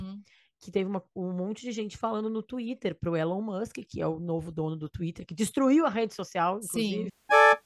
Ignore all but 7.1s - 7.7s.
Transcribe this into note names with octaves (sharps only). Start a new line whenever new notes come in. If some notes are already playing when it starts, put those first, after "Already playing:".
A4 D5 G#5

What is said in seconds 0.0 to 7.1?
Uhum que teve uma, um monte de gente falando no Twitter para o Elon Musk, que é o novo dono do Twitter, que destruiu a rede social, inclusive.